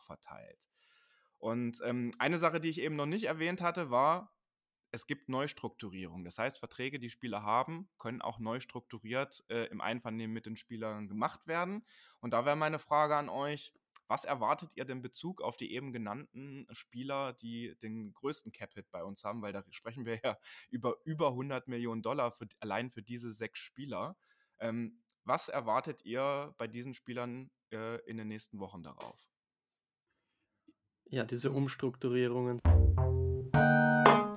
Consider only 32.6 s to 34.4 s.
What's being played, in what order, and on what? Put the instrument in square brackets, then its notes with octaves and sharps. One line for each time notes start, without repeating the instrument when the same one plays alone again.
[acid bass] C2 [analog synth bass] F2
[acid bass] C3
[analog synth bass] D3 [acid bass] A#3 [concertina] D#4 F#5 G5
[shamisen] G#3